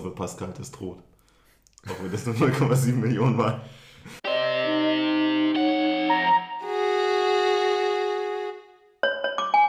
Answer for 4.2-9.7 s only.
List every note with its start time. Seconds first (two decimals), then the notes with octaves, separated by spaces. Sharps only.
4.25 G4 C5 D5 D#5
4.66 D#4
5.55 F2 C#5 F#5
6.10 A#5
6.65 F#4 G#4
9.03 C#5
9.24 C#5
9.38 D6
9.54 G#5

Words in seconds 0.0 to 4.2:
für Pascal Testrot. Auch wenn das nur 0,7 Millionen war.